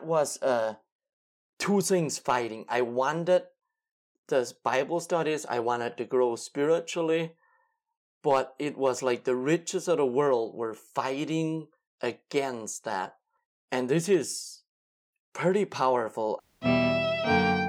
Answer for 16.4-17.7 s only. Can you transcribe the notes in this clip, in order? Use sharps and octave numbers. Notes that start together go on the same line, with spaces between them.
E2 B2 G3 E5
F#2 D3 A#3 G5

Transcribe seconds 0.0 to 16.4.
was, uh, two things fighting. I wanted the Bible studies. I wanted to grow spiritually but it was like the riches of the world were fighting against that. And this is pretty powerful.